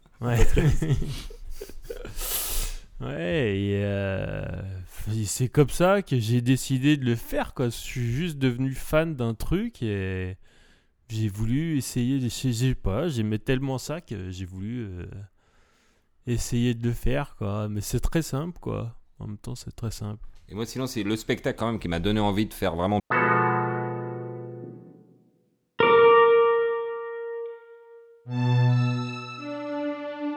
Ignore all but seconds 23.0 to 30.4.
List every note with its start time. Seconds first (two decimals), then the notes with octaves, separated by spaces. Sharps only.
23.10 B2 F3 G#3 B3 F#4 A4
25.80 A#4 D6
28.25 B2 A5
28.67 E6
29.37 D4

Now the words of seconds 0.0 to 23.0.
Ouais. ouais, et, euh, et c'est comme ça que j'ai décidé de le faire, quoi. Je suis juste devenu fan d'un truc et j'ai voulu essayer, je sais pas, j'aimais tellement ça que j'ai voulu euh, essayer de le faire, quoi. Mais c'est très simple, quoi. En même temps, c'est très simple. Et moi, sinon, c'est le spectacle quand même qui m'a donné envie de faire vraiment